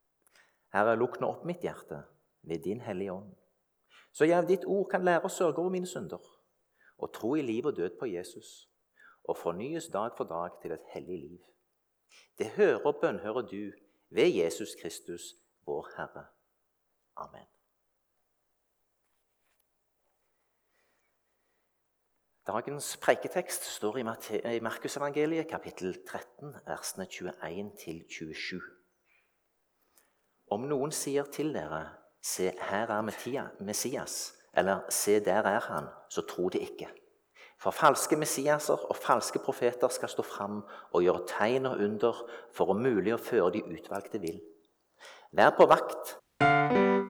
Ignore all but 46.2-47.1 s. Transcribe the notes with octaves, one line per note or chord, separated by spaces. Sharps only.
D3 F5
G3 B3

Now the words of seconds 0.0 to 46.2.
Herre, lukk nå opp mitt hjerte ved din Hellige Ånd, så jeg av ditt ord kan lære å sørge over mine synder og tro i liv og død på Jesus og fornyes dag for dag til et hellig liv. Det hører og bønnhører du ved Jesus Kristus, vår Herre. Amen. Dagens preiketekst står i Markusevangeliet, kapittel 13, versene 21 27. Om noen sier til dere, se, her er Messias, eller se, der er han, så tro det ikke. For falske Messiaser og falske profeter skal stå fram og gjøre tegn og under for å mulig å føre de utvalgte vill. Vær på vakt,